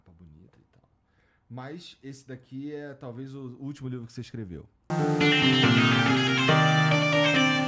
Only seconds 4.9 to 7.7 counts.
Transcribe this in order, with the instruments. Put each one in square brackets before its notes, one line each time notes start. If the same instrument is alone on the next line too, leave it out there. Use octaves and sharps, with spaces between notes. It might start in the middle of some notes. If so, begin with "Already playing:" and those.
Already playing: [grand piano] D#3 F3
D3
[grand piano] D3 [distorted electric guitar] D4
[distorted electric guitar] C4
[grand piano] C3 [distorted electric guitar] C4
[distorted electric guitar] C4
[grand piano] A#2 [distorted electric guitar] D4
[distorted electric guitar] D#4
G4
[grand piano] C3 [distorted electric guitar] G#4
[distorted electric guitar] G#4
A#4
C5
[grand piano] D#3 [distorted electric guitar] D5
[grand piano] D4 [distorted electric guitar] D5
[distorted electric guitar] D5
[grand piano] D4 [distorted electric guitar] A#4
[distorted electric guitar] C5
[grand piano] C4 [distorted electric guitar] D5